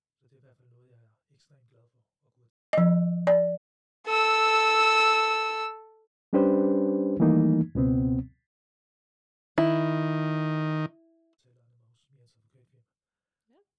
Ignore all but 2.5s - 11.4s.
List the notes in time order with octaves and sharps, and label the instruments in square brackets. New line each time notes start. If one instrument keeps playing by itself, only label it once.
[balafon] F3 D#5
D5
[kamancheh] A4 E6
[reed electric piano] G3 C#4 D4 G4 B4 C5
D#3 E3 G3 A3 A#3 D#4
C#2 B2 B3 C4
[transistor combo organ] D#3 [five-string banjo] E4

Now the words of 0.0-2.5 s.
Så det er i hvert fald noget, jeg er ekstremt glad for at kunne have